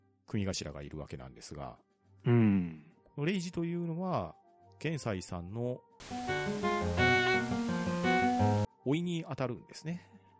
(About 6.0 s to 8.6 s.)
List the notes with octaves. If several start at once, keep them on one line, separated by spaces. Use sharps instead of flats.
B3
D3 F#4
G#3
G#3 F4
F2
B2 F#4
B2
A#3
A#3
F3
F3
B3 F#4
B3
G#2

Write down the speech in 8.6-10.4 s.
老いに当たるんですね。